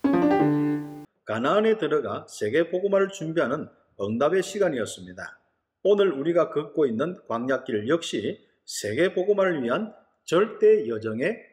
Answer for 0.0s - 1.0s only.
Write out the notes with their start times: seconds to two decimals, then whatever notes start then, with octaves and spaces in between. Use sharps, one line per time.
0.04 C#4
0.13 F3
0.22 D4
0.31 G4
0.39 D3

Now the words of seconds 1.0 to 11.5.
가나안에 들어가 세계 복음화를 준비하는 응답의 시간이었습니다. 오늘 우리가 걷고 있는 광야길 역시 세계 복음화를 위한 절대 여정의